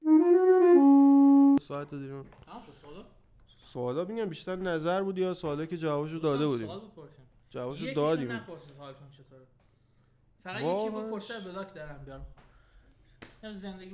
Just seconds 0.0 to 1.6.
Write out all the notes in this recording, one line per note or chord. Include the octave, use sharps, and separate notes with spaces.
D#4
F4
F#4
F#4
F4
C#4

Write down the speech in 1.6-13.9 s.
ساعت دیگه. سوالا؟ سوالا میگم بیشتر نظر بود یا سوالا که جوابشو داده بودیم؟ سوال بپرسیم. جوابشو یکیشو دادیم. نپرسید حالتون چطوره. فقط یکی واقعاً بپرسه block دارم بیارم. زندگی